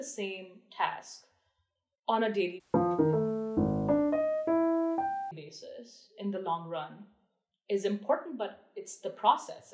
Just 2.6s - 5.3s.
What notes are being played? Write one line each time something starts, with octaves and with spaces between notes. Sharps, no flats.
F3
D#3
A3
G#1
D4
D#5
E4
G5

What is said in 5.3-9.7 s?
basis in the long run is important, but it's the process,